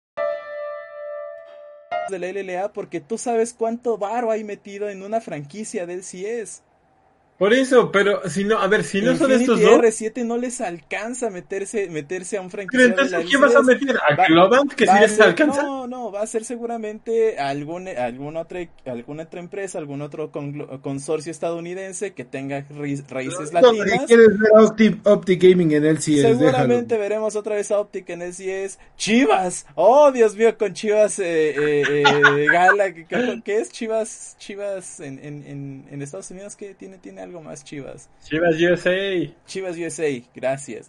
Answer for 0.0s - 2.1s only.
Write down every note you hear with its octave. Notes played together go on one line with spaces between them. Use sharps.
D5 E5
D#5 F5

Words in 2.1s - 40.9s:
de la LLA porque tú sabes cuánto varo hay metido en una franquicia del CS. Por eso, pero si no, a ver, si no son estos dos. R7 no les alcanza meterse, meterse a un franquicia. Pero entonces, ¿quién vas a meter? ¿A Globant que si les alcanza? No, no, va a ser seguramente algún, alguna, otra, alguna otra empresa, algún otro consorcio estadounidense que tenga raíces no, latinas. No, quieres ver Optic, Optic, Gaming en el CS. Seguramente veremos otra vez a Optic en el CS. Chivas, oh Dios mío, con Chivas, eh, eh, eh Gala, ¿qué, es Chivas, Chivas en, en, en Estados Unidos? que tiene, tiene algo más Chivas. Chivas USA. Chivas USA, gracias,